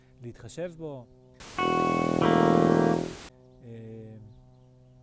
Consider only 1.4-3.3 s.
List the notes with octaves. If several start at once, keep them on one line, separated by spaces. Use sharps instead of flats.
E1 F#4
E3 A3 A#3